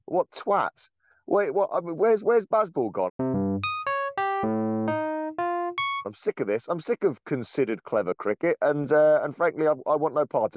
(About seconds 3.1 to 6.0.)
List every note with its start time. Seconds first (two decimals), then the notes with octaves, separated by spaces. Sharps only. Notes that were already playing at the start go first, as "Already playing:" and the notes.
3.19 C3
3.34 G2
3.64 D#6
3.87 C#5
4.18 G4
4.43 A2
4.88 D#4
5.38 F4
5.78 C#6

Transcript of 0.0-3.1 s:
What twat? Wait, what? I mean, where's where's Bazball gone?